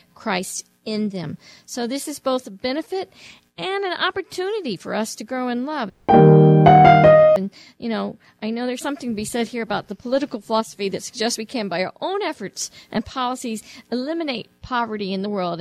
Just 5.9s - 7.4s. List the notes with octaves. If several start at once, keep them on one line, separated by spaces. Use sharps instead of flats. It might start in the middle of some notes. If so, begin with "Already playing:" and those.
D#3 G3 A#3 G5
F#5
F5
D#5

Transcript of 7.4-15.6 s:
And, you know, I know there's something to be said here about the political philosophy that suggests we can, by our own efforts and policies, eliminate poverty in the world.